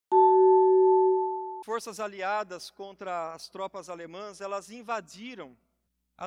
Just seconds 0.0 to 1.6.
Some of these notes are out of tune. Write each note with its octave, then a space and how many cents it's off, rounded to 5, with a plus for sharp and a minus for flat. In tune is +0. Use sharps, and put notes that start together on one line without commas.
F#4 +25 A5 +0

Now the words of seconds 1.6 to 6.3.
forças aliadas contra as tropas alemãs, elas invadiram a